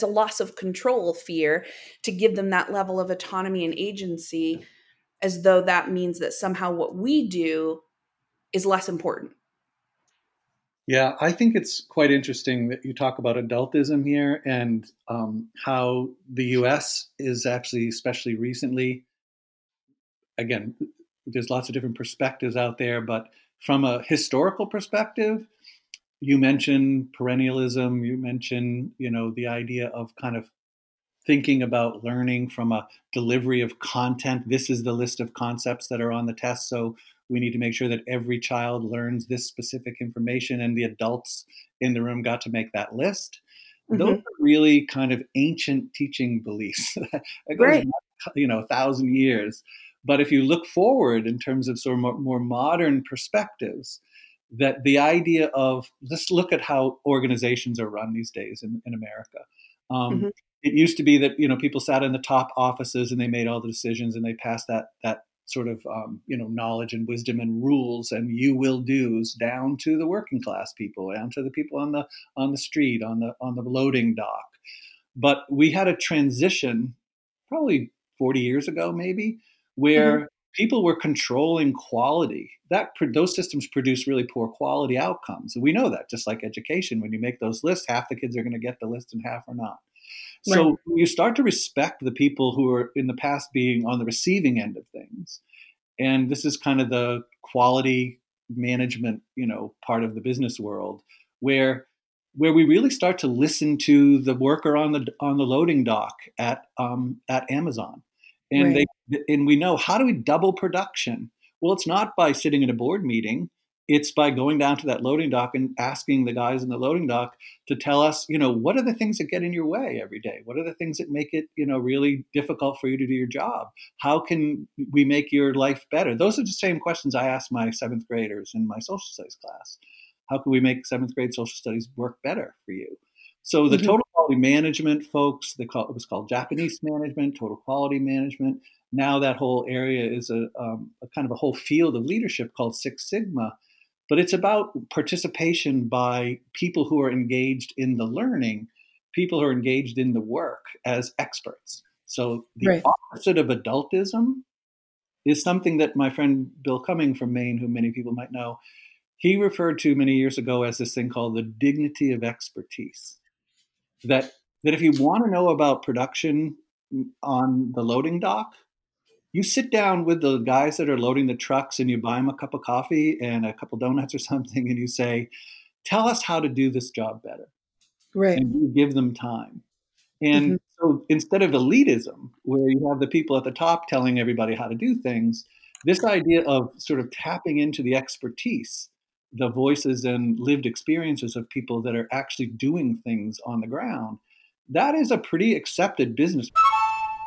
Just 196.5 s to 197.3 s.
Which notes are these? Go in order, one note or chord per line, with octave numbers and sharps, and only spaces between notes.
E6
C#6
A5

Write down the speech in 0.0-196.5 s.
a loss of control fear to give them that level of autonomy and agency as though that means that somehow what we do is less important. Yeah, I think it's quite interesting that you talk about adultism here and um, how the US is actually, especially recently, again, there's lots of different perspectives out there, but from a historical perspective, you mentioned perennialism, you mentioned, you know, the idea of kind of thinking about learning from a delivery of content. This is the list of concepts that are on the test. So we need to make sure that every child learns this specific information, and the adults in the room got to make that list. Mm-hmm. Those are really kind of ancient teaching beliefs. it goes, right. you know, a thousand years. But if you look forward in terms of sort of more, more modern perspectives, that the idea of let's look at how organizations are run these days in, in America. Um, mm-hmm. It used to be that you know people sat in the top offices and they made all the decisions and they passed that that sort of um, you know knowledge and wisdom and rules and you will do's down to the working class people, down to the people on the on the street, on the on the loading dock. But we had a transition, probably 40 years ago, maybe, where mm-hmm. people were controlling quality. That those systems produce really poor quality outcomes, and we know that. Just like education, when you make those lists, half the kids are going to get the list and half are not. Right. So you start to respect the people who are in the past being on the receiving end of things, and this is kind of the quality management, you know, part of the business world where where we really start to listen to the worker on the on the loading dock at um, at Amazon, and right. they and we know how do we double production? Well, it's not by sitting in a board meeting it's by going down to that loading dock and asking the guys in the loading dock to tell us, you know, what are the things that get in your way every day? What are the things that make it, you know, really difficult for you to do your job? How can we make your life better? Those are the same questions I ask my seventh graders in my social studies class. How can we make seventh grade social studies work better for you? So the mm-hmm. total quality management folks, they call, it was called Japanese management, total quality management. Now that whole area is a, um, a kind of a whole field of leadership called Six Sigma but it's about participation by people who are engaged in the learning, people who are engaged in the work as experts. So the right. opposite of adultism is something that my friend Bill Cumming from Maine, who many people might know, he referred to many years ago as this thing called the dignity of expertise. That that if you want to know about production on the loading dock, you sit down with the guys that are loading the trucks and you buy them a cup of coffee and a couple donuts or something and you say tell us how to do this job better. Right. And you give them time. And mm-hmm. so instead of elitism where you have the people at the top telling everybody how to do things this idea of sort of tapping into the expertise the voices and lived experiences of people that are actually doing things on the ground that is a pretty accepted business